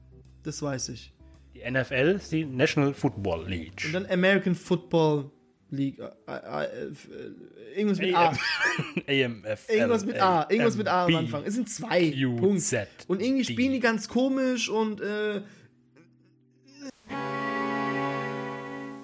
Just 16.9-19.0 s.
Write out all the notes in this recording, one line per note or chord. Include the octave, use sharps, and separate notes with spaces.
C#3 A3 C#4 G4 B4